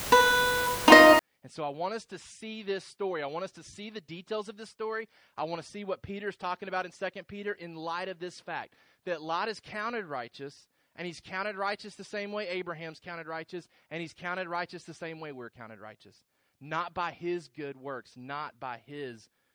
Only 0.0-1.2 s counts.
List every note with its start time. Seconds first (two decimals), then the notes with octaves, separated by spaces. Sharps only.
0.12 B4
0.88 D#4 F4 D#5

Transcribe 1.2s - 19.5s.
And so I want us to see this story. I want us to see the details of this story. I want to see what Peter's talking about in 2 Peter in light of this fact that Lot is counted righteous, and he's counted righteous the same way Abraham's counted righteous, and he's counted righteous the same way we're counted righteous. Not by his good works, not by his